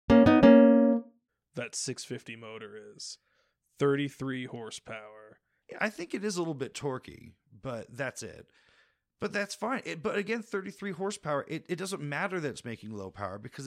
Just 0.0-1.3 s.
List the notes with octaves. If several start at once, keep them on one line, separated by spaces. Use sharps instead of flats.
A#3 C#4
B3 D#4
A#3 C#4